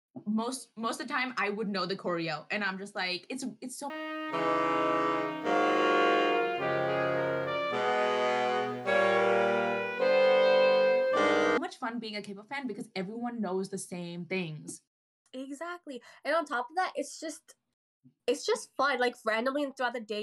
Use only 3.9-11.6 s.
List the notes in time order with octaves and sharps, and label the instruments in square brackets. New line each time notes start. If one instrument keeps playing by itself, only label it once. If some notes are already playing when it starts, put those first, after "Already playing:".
Already playing: [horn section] D#4
C#3 E3 G#3 D#4
G#2 D#3 F#3 A#3 F4
F#2 C#3 F3 G#3 G4
G#4
A#4
D5
B2 G#3 B3
A#2 G3 A#3 C#5
B4
D3 G3 B3 C5
G2 D#3 G#3 B3 D5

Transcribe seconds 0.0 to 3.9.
most most of the time I would know the choreo, and I'm just like, it's it's so